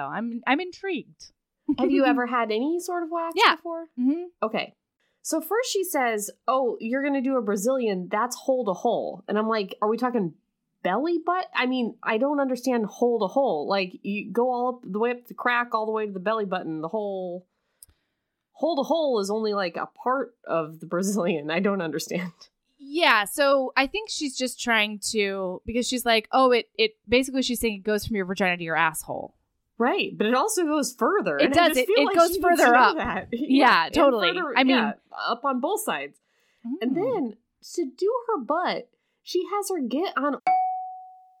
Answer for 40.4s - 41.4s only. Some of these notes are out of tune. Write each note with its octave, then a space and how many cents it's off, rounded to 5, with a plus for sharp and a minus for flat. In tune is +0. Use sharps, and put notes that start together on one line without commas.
F#5 +10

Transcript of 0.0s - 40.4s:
I'm I'm intrigued. Have you ever had any sort of wax Yeah. before? hmm Okay. So first she says, "Oh, you're going to do a Brazilian. That's hole to hole." And I'm like, "Are we talking belly butt? I mean, I don't understand hole to hole. Like you go all up the way up the crack all the way to the belly button. The whole hole to hole is only like a part of the Brazilian. I don't understand. Yeah, so I think she's just trying to because she's like, oh, it it basically she's saying it goes from your vagina to your asshole. Right, but it also goes further. It and does. It- it like goes further up. Yeah, and totally. further- I mean- yeah, up on both sides. And Mm. then to do her butt, she has her get on